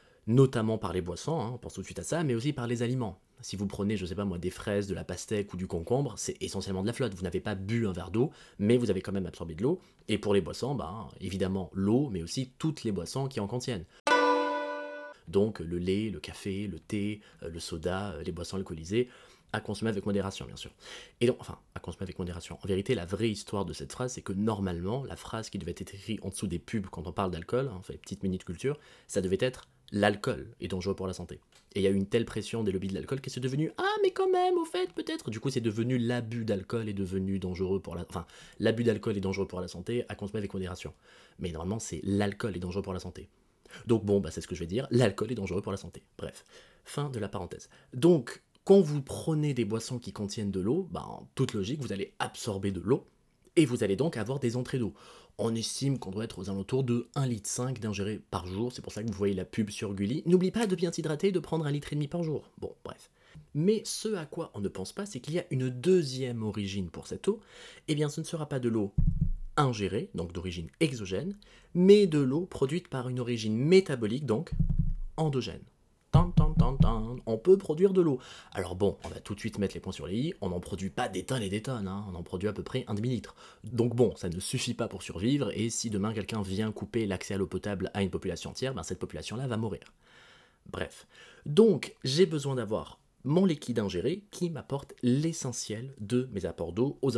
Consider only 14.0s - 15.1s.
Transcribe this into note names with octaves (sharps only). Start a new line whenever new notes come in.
D4 B4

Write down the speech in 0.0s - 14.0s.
notamment par les boissons, hein, on pense tout de suite à ça, mais aussi par les aliments. Si vous prenez, je sais pas moi, des fraises, de la pastèque ou du concombre, c'est essentiellement de la flotte. Vous n'avez pas bu un verre d'eau, mais vous avez quand même absorbé de l'eau. Et pour les boissons, bah, évidemment l'eau, mais aussi toutes les boissons qui en contiennent.